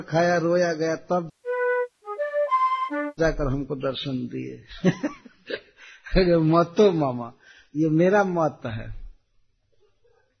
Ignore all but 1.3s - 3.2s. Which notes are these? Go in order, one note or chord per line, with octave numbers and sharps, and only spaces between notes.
B4
G#4
D5
C6
D4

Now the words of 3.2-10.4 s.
जाकर हमको दर्शन दिए। मतो मामा, ये मेरा मत है।